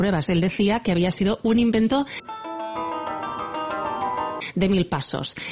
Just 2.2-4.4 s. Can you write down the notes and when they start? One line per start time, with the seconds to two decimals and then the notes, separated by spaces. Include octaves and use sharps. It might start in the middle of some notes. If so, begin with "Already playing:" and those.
Already playing: E6
2.29 A4
2.44 E4
2.59 A3
2.75 E3 B5 D#6
2.92 D#4
3.07 G3 E6
3.23 G4 C6 E6
3.38 E3 B5 D#6
3.54 D#4
3.70 G3 C6
3.77 D#6
3.84 G4 A5 C6
4.01 B2 G5 B5
4.17 D#4 A5 C6